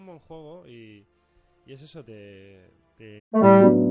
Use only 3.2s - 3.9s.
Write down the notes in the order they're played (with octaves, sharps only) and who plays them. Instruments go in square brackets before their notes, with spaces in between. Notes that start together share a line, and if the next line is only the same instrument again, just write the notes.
[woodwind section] A3
[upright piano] A2 [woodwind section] G3
[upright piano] F#3 B3 D4